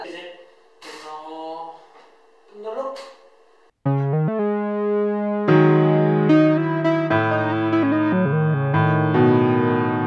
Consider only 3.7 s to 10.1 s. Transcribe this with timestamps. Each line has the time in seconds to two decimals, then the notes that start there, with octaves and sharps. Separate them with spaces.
3.85 C#3
4.13 D#3
4.28 A3
4.39 G#3
5.48 D#3 F#3
6.29 D#4
6.57 E4
6.84 E4
7.10 A2 E4
7.31 D#4
7.52 E4
7.72 E4
7.83 C#4
7.92 D#4
8.12 F#3
8.25 C#3
8.33 D#3
8.54 C#3
8.73 A2 D#3
9.14 B2